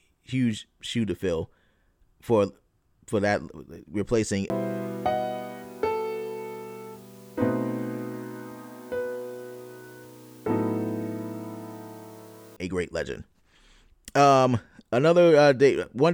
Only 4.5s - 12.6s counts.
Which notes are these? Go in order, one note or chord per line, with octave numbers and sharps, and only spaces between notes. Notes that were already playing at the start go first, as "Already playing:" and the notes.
Already playing: B2 G3 B3 E4 C5 E5
D#5 F#5
A4
B2 A3 C4 D#4 B4
B4
A2 F#3 B3 D#4 A4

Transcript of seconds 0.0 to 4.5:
huge shoe to fill for for that replacing